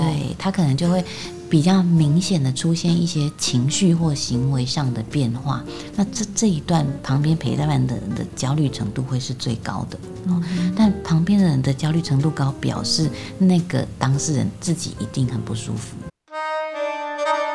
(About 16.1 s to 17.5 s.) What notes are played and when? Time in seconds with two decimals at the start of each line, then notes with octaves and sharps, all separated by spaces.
16.31 D#4
16.74 D4
17.18 D4
17.25 D#4
17.33 D4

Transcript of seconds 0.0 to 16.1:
对他可能就会比较明显的出现一些情绪或行为上的变化，那这这一段旁边陪伴的人的焦虑程度会是最高的。哦，但旁边的人的焦虑程度高，表示那个当事人自己一定很不舒服。